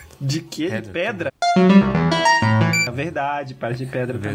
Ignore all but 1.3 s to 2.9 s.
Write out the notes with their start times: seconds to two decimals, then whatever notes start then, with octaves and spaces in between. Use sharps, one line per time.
1.42 F5
1.56 F#3
1.69 G3
1.81 C2
1.94 E2
2.12 E4
2.25 A#5
2.42 A2
2.61 E3
2.73 D7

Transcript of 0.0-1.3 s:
De quê? Pedra de pedra?